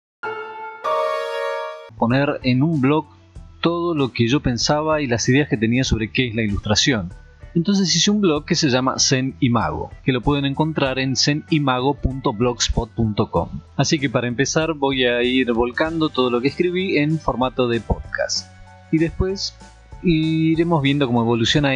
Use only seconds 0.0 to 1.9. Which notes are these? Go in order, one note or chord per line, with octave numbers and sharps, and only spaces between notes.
A4 A5 F6
A#4 C#5 D#5 C#6 D6